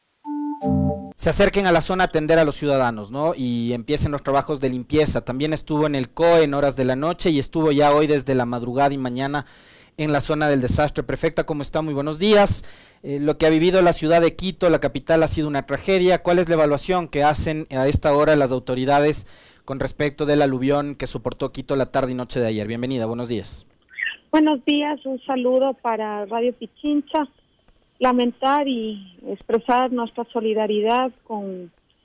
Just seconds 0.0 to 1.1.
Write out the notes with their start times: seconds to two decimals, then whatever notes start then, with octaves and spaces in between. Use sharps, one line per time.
0.26 D4
0.62 F2 D3 G3 C4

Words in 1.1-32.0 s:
se acerquen a la zona a atender a los ciudadanos, ¿no? Y empiecen los trabajos de limpieza. También estuvo en el COE en horas de la noche y estuvo ya hoy desde la madrugada y mañana en la zona del desastre. Prefecta, ¿cómo está? Muy buenos días. Eh, lo que ha vivido la ciudad de Quito, la capital, ha sido una tragedia. ¿Cuál es la evaluación que hacen a esta hora las autoridades con respecto del aluvión que soportó Quito la tarde y noche de ayer? Bienvenida, buenos días. Buenos días, un saludo para Radio Pichincha. Lamentar y expresar nuestra solidaridad con